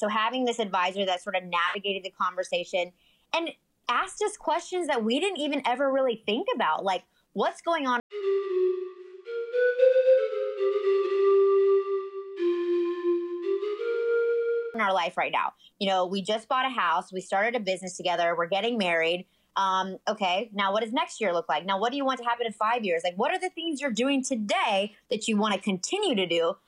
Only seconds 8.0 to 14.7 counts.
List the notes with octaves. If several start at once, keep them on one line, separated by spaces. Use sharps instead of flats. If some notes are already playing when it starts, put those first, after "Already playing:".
G#4
G4
G4
F#4
A#4
B4
C5
C5
C5
A4
G#4
G4
G#4
G4
F#4
G4
F4
G4
G#4
A#4